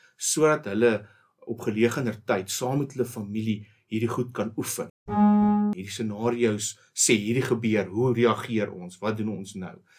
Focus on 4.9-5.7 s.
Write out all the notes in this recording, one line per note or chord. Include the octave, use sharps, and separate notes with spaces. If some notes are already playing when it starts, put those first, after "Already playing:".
G#3